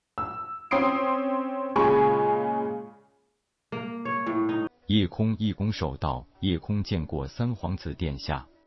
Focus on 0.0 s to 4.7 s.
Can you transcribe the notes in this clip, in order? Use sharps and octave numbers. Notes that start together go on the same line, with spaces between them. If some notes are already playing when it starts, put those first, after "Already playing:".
E6
C4 C#4 C6 D#6 C7 D7
A#2 C#3 G#3 G#5 B5 C#6
A#3
C#5
A2
D#4